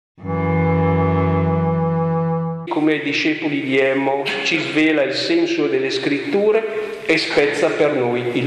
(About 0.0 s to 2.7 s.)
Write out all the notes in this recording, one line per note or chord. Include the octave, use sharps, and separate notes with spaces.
F#2 E3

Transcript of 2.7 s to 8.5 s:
come discepoli di Emmaus ci svela il senso delle scritture e spezza per noi il